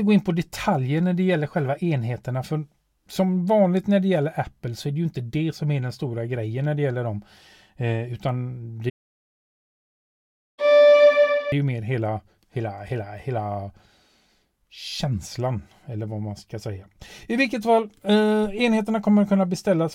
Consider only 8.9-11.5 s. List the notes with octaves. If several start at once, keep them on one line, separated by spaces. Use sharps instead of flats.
D5